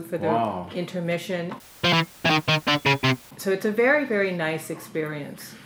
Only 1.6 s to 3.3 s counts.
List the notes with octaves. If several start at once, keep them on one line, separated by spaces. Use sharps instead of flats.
F3
E3
E3
D#3
D#3
D3
C#3
C3